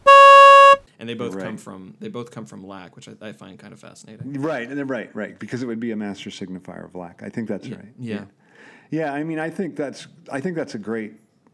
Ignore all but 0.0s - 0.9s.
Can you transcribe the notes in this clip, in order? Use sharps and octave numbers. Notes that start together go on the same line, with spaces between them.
C#5